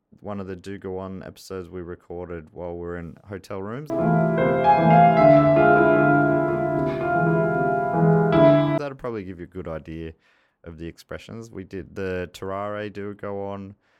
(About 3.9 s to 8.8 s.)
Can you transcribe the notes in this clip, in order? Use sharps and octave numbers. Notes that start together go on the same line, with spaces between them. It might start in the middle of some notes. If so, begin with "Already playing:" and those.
Already playing: C3 E4 G#4
E3 A3 F4
C3 C5
G#5
E3 A3
F5
D3 E5
E5
G#3 F4
E4
D3 F4
F4
G#3
F4
C3 E4
F4
E3 G#3
E4
C3
E3 G#3
D3 E4